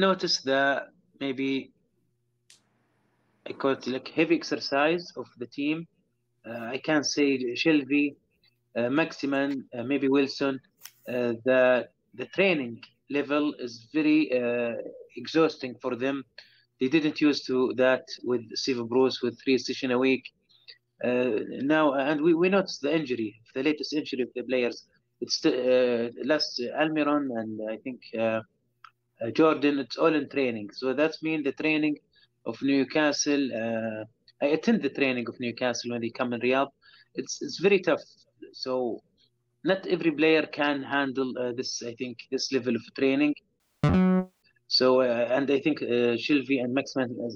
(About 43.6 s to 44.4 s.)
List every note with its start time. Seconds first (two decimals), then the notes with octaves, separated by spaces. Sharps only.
43.83 D3
43.89 F2
43.94 F#3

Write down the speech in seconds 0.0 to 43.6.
notice that maybe I call it like heavy exercise of the team. Uh, I can't say Shelvey, uh, Maximin, uh, maybe Wilson. Uh, the the training level is very uh, exhausting for them. They didn't used to that with Steve Bruce with three sessions a week. Uh, now, and we, we noticed the injury, the latest injury of the players. It's uh, last Almiron and I think uh, uh, Jordan. It's all in training, so that means the training of Newcastle. Uh, I attend the training of Newcastle when they come in Riyadh. It's it's very tough. So not every player can handle uh, this. I think this level of training.